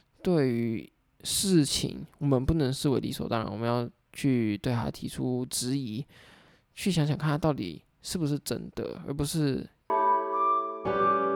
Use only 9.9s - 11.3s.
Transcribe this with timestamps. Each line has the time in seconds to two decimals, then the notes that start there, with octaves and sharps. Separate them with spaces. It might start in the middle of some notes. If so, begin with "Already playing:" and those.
Already playing: A3 E4 G4 C#5 B5
10.32 D6
10.85 G3 C#4 G4 B4
10.99 D6